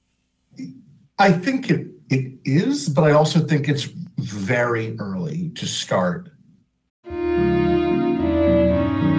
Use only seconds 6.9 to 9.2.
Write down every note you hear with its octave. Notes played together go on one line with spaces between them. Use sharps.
D#2 D#4 F4
C#3 F3 G#3
D3
G3 A#3 C#4
E2 D4 E4
B2 F#3 B3
G2 C#4 D#4
D#3 F#3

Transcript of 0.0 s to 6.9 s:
I think it it is, but I also think it's very early to start